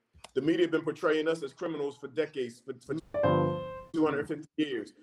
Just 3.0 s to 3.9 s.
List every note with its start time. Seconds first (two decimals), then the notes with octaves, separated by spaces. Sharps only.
3.14 D5
3.23 G2 D3 F3 B3 C5